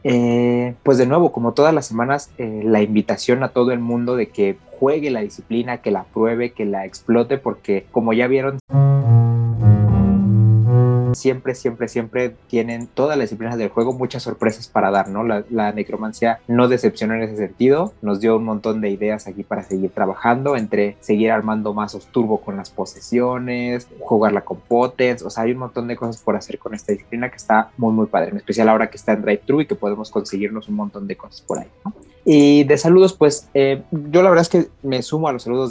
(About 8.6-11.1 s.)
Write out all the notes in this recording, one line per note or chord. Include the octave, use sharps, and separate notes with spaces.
C#3
A#2
A1 G#2
D#2 G3
A2
B2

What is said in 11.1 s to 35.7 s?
siempre, siempre, siempre tienen todas las disciplinas del juego muchas sorpresas para dar, ¿no? La, necromancia no decepcionó en ese sentido, nos dio un montón de ideas aquí para seguir trabajando, entre seguir armando mazos turbo con las posesiones, jugarla con potens, o sea, hay un montón de cosas por hacer con esta disciplina que está muy, muy padre, en especial ahora que está en Drive True y que podemos conseguirnos un montón de cosas por ahí, ¿no? Y de saludos, pues eh, yo la verdad es que me sumo a los saludos